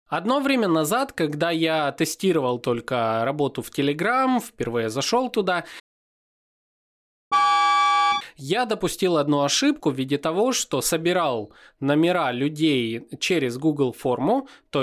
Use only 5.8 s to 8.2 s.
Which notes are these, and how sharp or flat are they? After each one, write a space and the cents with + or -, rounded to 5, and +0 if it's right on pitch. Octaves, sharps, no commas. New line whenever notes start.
G#5 -25 D6 -30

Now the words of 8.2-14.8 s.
я допустил одну ошибку в виде того, что собирал номера людей через Google форму, то